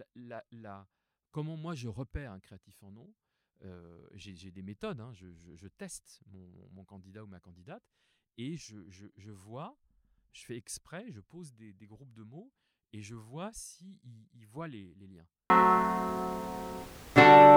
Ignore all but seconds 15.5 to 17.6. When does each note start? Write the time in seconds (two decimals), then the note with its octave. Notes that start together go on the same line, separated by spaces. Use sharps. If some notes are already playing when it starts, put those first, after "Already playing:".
Already playing: F#3 A3 C4 F#4
17.16 D3 G3 D4 F#4 A4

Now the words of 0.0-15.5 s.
la, la- comment moi je repère un créatif en nom. euh, J'ai des méthodes, hein, je, je- teste mon, mon candidat ou ma candidate et je, je- vois, je fais exprès, je pose des, des groupes de mots et je vois si il, voit les, les liens.